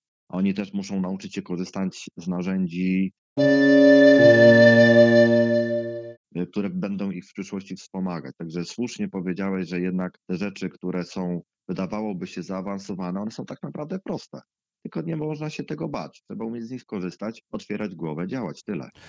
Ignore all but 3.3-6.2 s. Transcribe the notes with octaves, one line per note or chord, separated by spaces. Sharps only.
C#3 D5
A#2